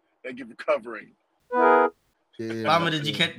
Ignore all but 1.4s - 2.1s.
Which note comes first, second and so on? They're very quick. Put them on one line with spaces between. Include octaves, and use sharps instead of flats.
B4 B3 E4 A#4 G#4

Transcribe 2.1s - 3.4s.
yeah, yeah, Llama, yeah. did you catch?